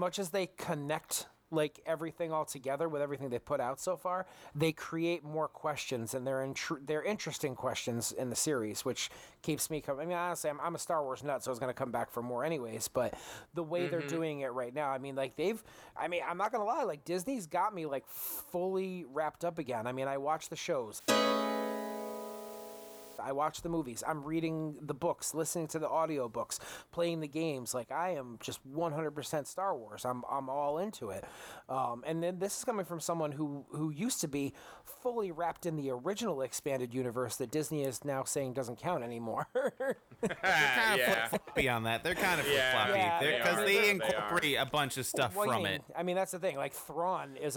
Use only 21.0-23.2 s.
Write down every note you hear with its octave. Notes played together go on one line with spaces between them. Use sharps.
A3 C#4 G#4 B4 D#5